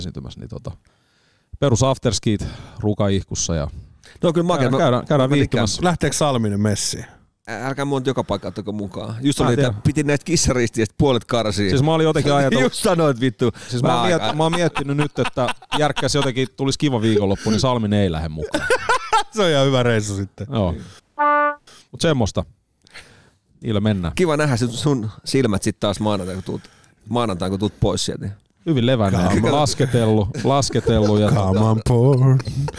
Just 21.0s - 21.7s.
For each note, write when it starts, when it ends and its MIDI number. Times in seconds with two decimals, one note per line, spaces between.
21.19 21.47 62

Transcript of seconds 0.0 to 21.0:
esiintymässä. Niin tota, perus afterskit rukaihkussa ja No kyllä makea. käydään, käydään, käydään mä viihtymässä. Lähteekö Salminen messiin? Älkää monta joka paikka ottako mukaan. Just Mä oli, että piti näitä kissaristiä, että puolet karsii. Siis mä olin jotenkin ajatellut, Just sanoit vittu. Siis mä, oon miet, mä oon miettinyt nyt, että järkkäs jotenkin tulisi kiva viikonloppu, niin Salminen ei lähde mukaan. Se on ihan hyvä reissu sitten. Joo.